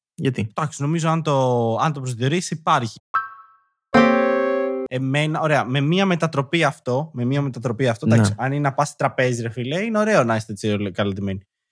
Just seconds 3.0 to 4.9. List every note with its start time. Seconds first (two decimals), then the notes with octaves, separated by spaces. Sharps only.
3.14 C#6 E6 G6
3.94 A#3 C4 G4 A4 C#5